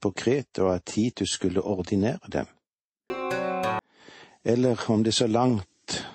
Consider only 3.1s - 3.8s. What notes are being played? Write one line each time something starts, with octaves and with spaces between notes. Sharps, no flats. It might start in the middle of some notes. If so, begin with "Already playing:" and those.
Already playing: C4 F#4
F#3
A2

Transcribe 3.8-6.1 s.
eller om det så langt